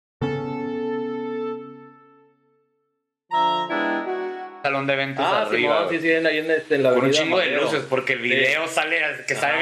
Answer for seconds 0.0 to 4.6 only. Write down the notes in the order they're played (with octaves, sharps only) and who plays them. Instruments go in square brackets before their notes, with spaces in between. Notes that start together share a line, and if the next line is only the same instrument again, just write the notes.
[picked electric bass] C#3 B3 C#4 [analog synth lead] A4
[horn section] D3 F3 E5 A#5
G#3 B3 D4 E4 G4
F#4